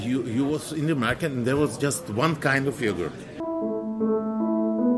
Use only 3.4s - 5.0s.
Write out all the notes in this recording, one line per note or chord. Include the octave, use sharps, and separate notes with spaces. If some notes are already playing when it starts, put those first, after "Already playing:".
Already playing: E4
A3
A3
E4
B3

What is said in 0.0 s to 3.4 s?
you, you was in the market and there was just one kind of yogurt